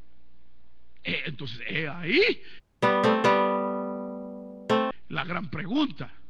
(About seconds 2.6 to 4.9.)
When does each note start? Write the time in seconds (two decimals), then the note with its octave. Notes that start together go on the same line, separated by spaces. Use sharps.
2.82 G3 B3
3.04 A3 C4
3.24 G3 B3
4.70 A3 C4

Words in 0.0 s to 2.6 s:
Eh, entonces, ahí